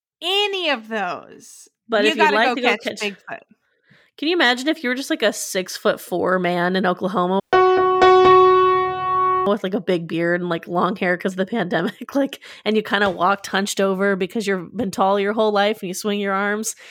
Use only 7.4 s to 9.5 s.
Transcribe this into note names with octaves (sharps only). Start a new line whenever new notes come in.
F#4
F#4
F#4
F#4